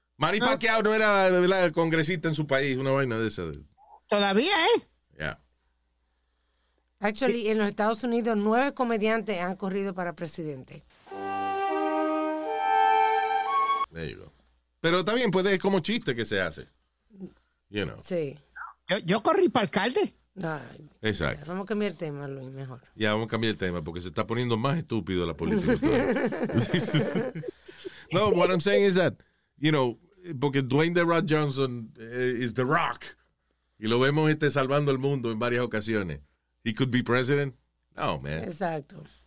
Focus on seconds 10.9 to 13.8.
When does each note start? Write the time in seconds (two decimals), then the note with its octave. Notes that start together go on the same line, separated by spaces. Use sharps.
11.13 G2 G4
11.69 D#4
12.47 A4 G5
13.48 C#6